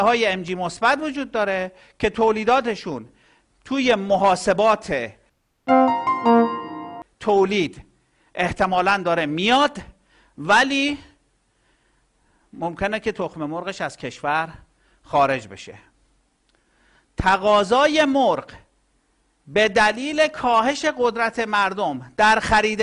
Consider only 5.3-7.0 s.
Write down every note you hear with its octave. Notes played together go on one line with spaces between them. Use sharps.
C4 F5
A#5
C6
A#3 A#5